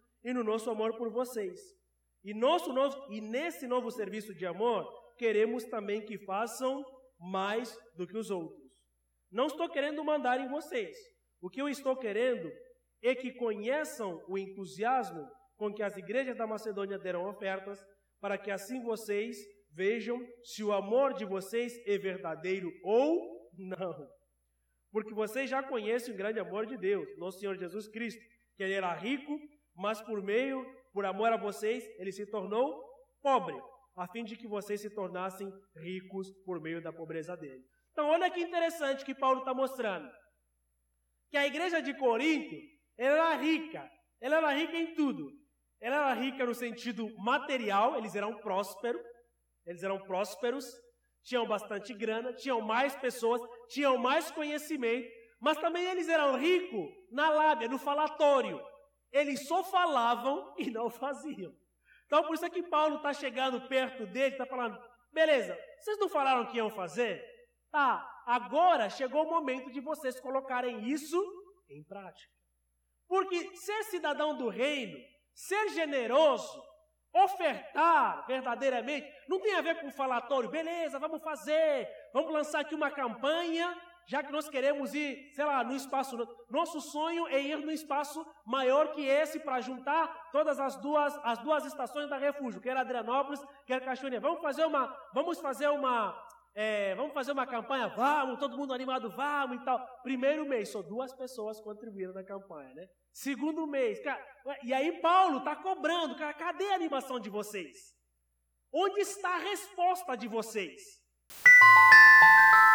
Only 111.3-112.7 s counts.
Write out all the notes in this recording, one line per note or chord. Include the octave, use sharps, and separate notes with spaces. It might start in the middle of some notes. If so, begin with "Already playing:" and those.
F#6 B6
C6
A5
A5 A6
A5
A5
G6
E6